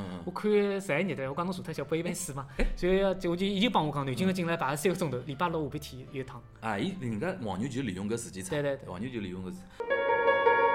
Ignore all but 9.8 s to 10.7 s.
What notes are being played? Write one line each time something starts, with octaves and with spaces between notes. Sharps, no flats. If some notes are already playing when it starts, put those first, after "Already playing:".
Already playing: A#4
C#5
A#4
C#5
A#4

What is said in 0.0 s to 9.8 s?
我看十一热的，我讲侬坐脱小拨伊杯水嘛，所以就我就伊就帮我讲，南京路进来排了三个钟头，礼拜六下半天有一趟。啊，伊人家黄牛就利用搿时间差，对对对黄牛就利用搿时。